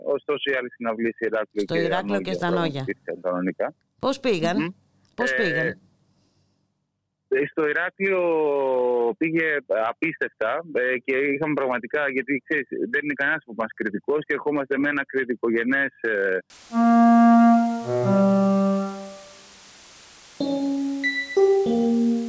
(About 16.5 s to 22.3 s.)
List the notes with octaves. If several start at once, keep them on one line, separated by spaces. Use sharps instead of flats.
A#3
B2
G3
C#4
B6
G4
A#3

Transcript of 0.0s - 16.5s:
Ωστόσο, οι άλλε συναυλίες στο Ηράκλειο και, Ηράκλειο και στα Νόγια. Πώς πήγαν, mm-hmm. πώς πήγαν. Ε, ε, στο Ηράκλειο πήγε απίστευτα ε, και είχαμε πραγματικά, γιατί ξέρεις, δεν είναι κανένας που μας κριτικός και ερχόμαστε με ένα κριτικογενές